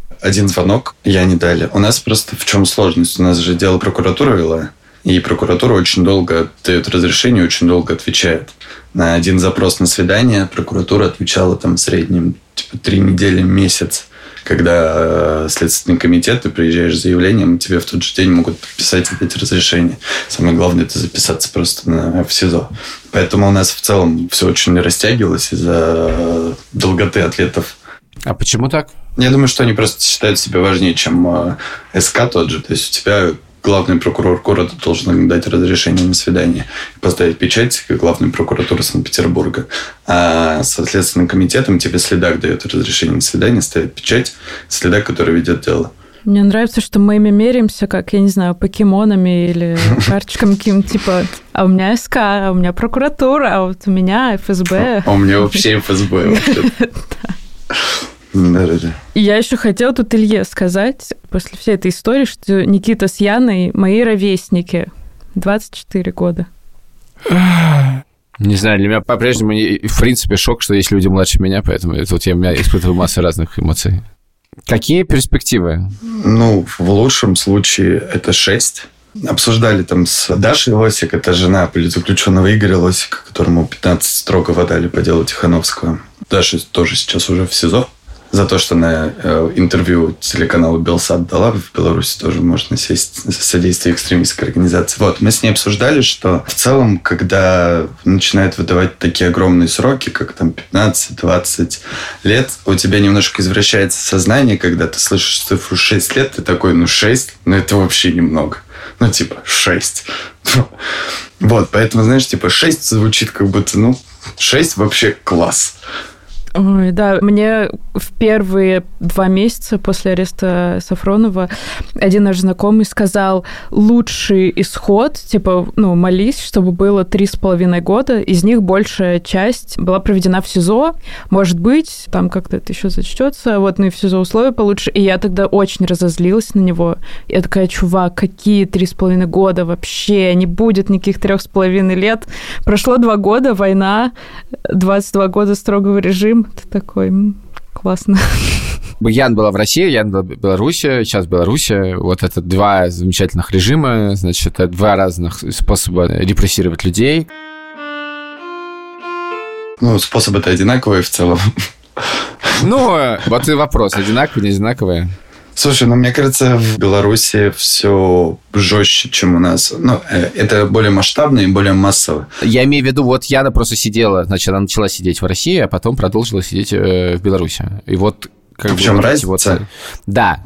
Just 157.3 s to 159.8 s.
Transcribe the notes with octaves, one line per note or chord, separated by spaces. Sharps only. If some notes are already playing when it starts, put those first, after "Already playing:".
Already playing: D#4
D4
F4
F4
A4